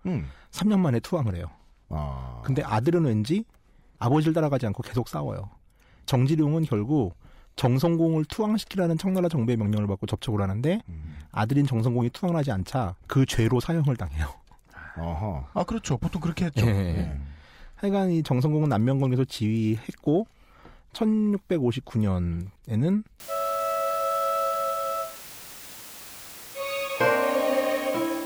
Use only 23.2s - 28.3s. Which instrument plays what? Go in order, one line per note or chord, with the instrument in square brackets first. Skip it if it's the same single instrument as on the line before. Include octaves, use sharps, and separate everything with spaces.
[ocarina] C#5 [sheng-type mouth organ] E5
[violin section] C#5 C#6 D#6
[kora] A#3 D4 C5 [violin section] C4 C#5 D#5
[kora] E4